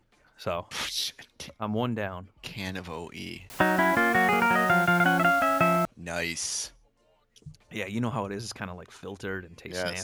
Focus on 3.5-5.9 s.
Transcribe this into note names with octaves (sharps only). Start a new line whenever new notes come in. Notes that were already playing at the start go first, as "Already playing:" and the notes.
F#3 D#4
C#4 E4
A#3 F4
F#3 F#4
A#3 G#4
A#4
F#3 D#5
F3 F5
F3 F5
F5
C#4 F#5
E5
C#4 F5
C#4 E5
F3 E5